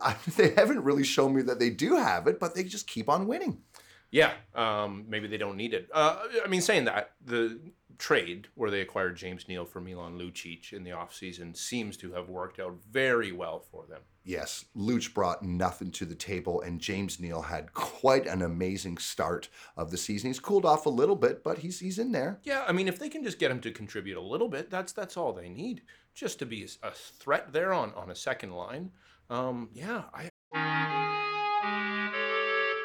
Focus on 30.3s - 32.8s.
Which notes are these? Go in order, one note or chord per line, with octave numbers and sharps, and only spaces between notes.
D#3 C#4 D#4
G#4 G#5
G#3 G4
G4 A4 C#5